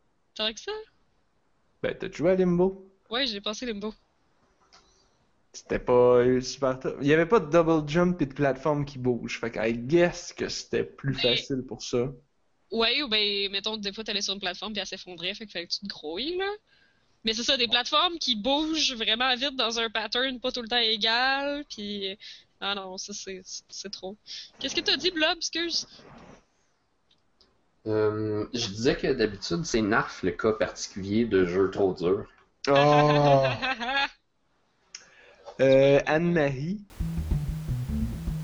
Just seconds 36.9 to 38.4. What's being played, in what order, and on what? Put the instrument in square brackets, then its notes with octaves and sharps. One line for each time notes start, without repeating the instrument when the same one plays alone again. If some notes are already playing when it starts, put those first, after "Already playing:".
[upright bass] E3
D#2
D3
D#3
B2
D2
A#1
E2
D#3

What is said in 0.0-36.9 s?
T'as que ça? Ben, t'as joué à Limbo? Ouais, j'ai passé Limbo. C'était pas super tough. Il y avait pas de double jump et de plateforme qui bouge. Fait que I guess que c'était plus Mais- facile pour ça. Ouais, ou ben, mettons, des fois, t'allais sur une plateforme puis elle s'effondrait, fait que fallait que tu te grouilles, là. Mais c'est ça, des plateformes qui bougent vraiment vite dans un pattern pas tout le temps égal, puis... Ah non, ça c'est c'est trop. Qu'est-ce que t'as dit, Blob, excuse? Euh, je disais que d'habitude, c'est NARF le cas particulier de jeu trop dur. Oh! Euh, Anne-Marie,